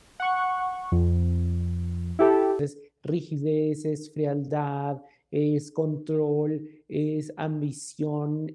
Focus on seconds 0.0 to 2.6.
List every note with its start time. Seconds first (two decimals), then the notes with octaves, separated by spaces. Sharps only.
0.20 F#5 C#6
0.92 F2
2.19 E4 G4 A4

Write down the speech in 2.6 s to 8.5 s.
es rigidez, es frialdad, es control, es ambición,